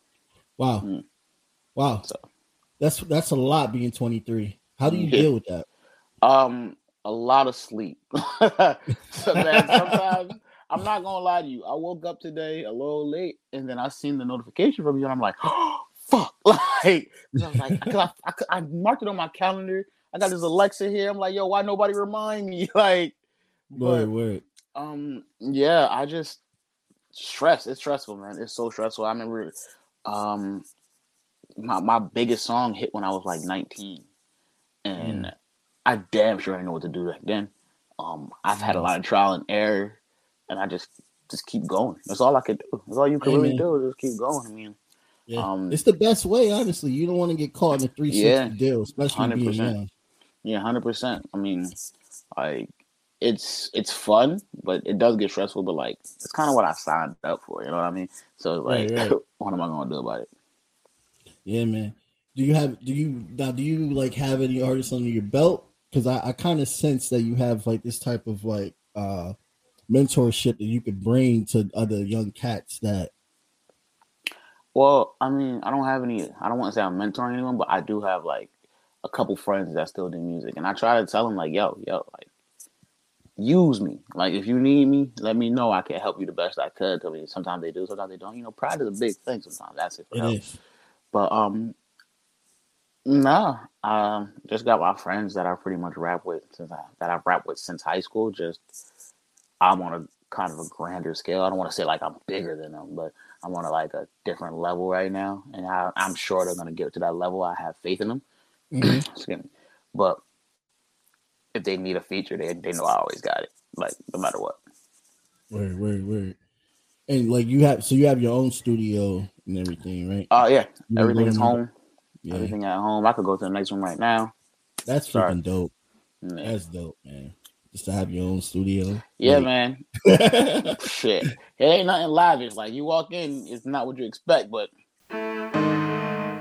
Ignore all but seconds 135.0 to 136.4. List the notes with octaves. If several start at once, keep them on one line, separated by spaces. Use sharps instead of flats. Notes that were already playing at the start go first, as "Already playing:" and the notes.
A3 E4
G#2 D#3 D4 D#4 A4
A3